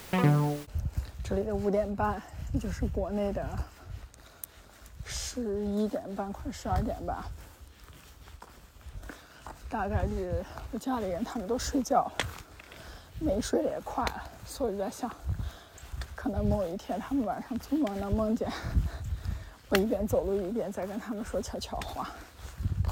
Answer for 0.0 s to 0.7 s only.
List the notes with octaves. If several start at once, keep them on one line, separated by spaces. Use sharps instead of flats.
F#3
B3
D3